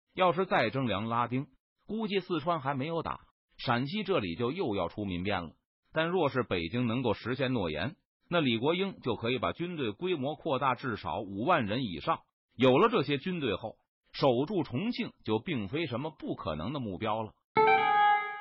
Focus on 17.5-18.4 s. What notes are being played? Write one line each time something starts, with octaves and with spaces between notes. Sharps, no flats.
A4
G5
G#4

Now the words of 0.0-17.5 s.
要是再征粮拉丁，估计四川还没有打，陕西这里就又要出民变了。但若是北京能够实现诺言，那李国英就可以把军队规模扩大至少五万人以上。有了这些军队后，守住重庆就并非什么不可能的目标了。”